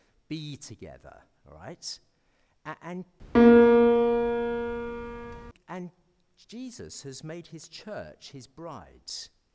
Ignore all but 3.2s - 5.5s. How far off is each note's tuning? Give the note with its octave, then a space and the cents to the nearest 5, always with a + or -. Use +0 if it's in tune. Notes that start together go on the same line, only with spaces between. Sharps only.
A#3 +20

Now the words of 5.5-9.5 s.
and Jesus has made his church his bride,